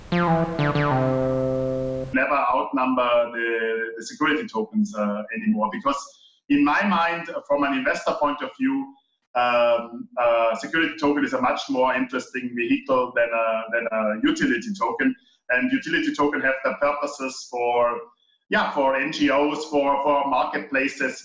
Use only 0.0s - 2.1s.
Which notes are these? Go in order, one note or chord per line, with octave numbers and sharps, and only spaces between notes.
F3
E3
D3
D3
C3